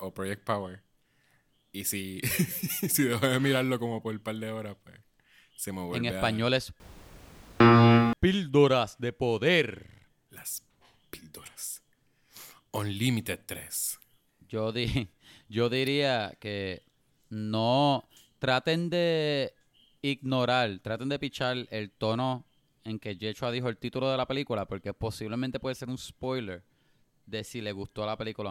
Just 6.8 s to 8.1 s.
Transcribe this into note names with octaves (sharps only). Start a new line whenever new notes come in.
A#2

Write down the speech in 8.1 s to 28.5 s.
píldoras de poder. las píldoras. Unlimited 3. Yo, di, yo diría que no traten de ignorar, traten de pichar el tono en que Yechua dijo el título de la película, porque posiblemente puede ser un spoiler de si le gustó la película